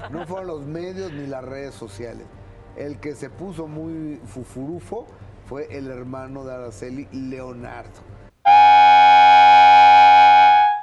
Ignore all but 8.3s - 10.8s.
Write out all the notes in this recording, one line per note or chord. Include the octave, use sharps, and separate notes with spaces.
F#5 G#5